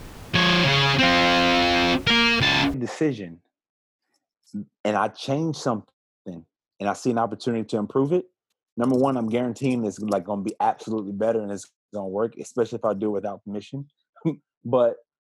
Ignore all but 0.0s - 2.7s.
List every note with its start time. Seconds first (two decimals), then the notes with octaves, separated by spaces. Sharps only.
0.35 F3 C#5
0.65 C#3 G#4
0.99 C4 F4
2.07 A#3 A#4
2.40 C#2 A5